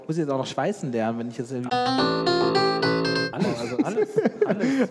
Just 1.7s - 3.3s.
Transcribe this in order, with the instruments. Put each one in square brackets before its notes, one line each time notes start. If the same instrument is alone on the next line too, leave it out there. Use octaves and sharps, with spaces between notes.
[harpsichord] B3
C4
A1 D4
F4
A1
G4
A1 B4
C5
C5